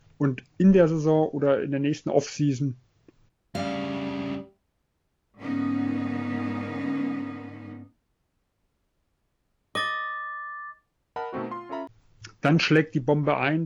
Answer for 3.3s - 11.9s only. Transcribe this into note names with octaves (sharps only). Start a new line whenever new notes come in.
D2 C#3 G3 F5
G#2 D3 A#3 B3 C#4 D#4
D#5 D6 A6
A#4 D#5 F#5 A5 B5
B2 D#3 A3 C4 F#4
F4 C6
C#4 F4 A4 E5 A#5 B5